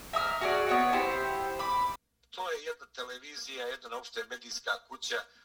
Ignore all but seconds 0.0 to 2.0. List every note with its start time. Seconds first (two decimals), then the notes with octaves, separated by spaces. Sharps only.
0.13 E5 A#5 D#6 F6
0.41 F#4 G#4 D5
0.67 B3 C#5 F#5
0.93 E4 G4 C5
1.59 B5 D6